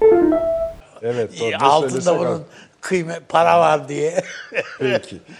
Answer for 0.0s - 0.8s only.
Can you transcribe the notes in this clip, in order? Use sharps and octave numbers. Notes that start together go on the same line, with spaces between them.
A4
F4
D#4
E5